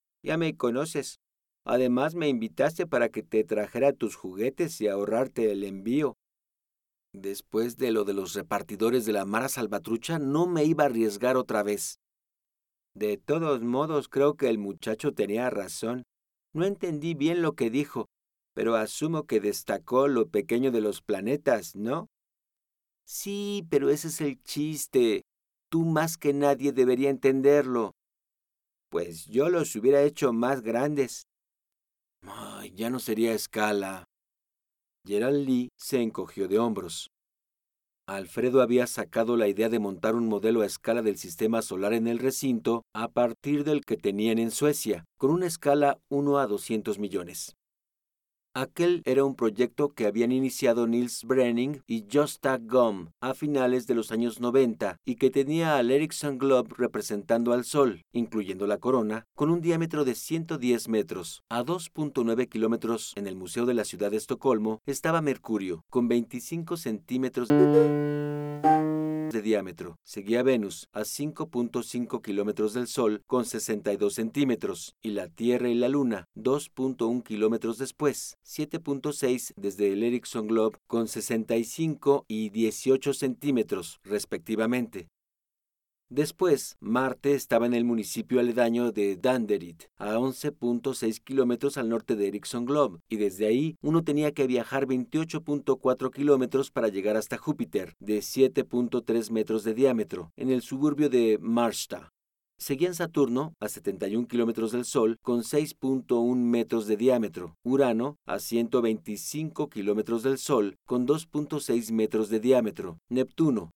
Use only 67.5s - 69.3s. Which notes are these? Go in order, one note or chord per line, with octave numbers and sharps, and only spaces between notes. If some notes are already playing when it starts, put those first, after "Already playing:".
Already playing: D3
F#4
A#4
D#3 G5